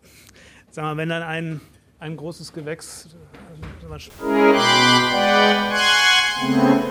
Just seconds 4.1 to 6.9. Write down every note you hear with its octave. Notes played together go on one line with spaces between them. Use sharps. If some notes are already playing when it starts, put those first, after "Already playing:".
G#3 C#4 E4 G#4 A#4
B2 G5 B5 C6 D6 F#6
G#3 B4 D5 F#5 G5
F#5 G#5 C6 C#6 F#6 G#6
C#3 A3 B3 C4